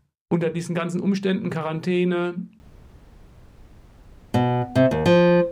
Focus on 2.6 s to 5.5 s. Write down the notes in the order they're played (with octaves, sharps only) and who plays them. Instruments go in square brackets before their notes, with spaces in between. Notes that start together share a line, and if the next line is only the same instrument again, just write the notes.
[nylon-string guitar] B2
C3
D#2
F3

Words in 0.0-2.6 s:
Unter diesen ganzen Umständen, Quarantäne,